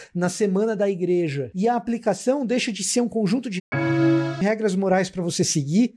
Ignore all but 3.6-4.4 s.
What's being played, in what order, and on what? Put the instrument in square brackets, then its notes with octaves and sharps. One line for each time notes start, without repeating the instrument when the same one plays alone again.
[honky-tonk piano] C#3 G#6 C#7 [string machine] E4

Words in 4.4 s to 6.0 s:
regras morais para você seguir